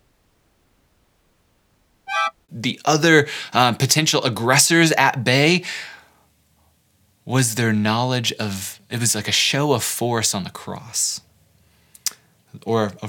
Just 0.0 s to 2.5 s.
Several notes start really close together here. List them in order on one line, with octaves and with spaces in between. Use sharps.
G5 G#5 D6 E5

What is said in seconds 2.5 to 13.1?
the other uh, potential aggressors at bay, was their knowledge of it was like a show of force on the cross or a